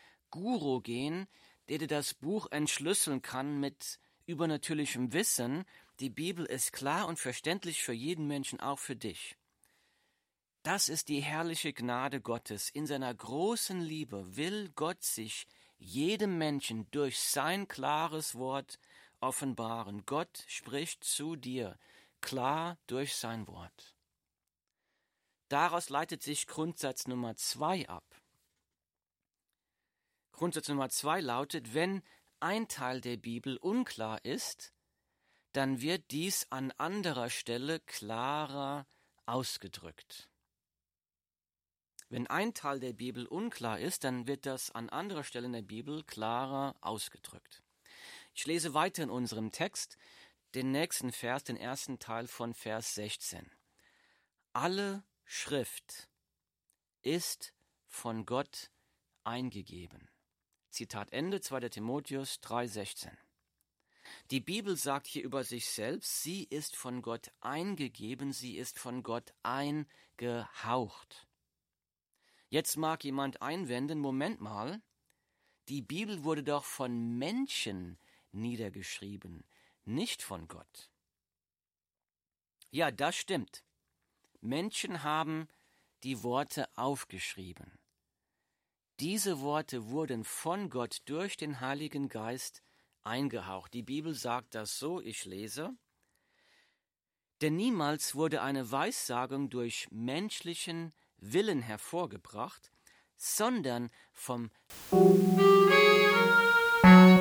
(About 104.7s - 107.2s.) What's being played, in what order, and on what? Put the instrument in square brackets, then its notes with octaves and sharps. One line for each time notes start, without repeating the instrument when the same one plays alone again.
[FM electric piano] F3 G3 F#4
[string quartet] G4
G#4 C#5
A#4
[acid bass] F#3 [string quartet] F#4 C#5 [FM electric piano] A5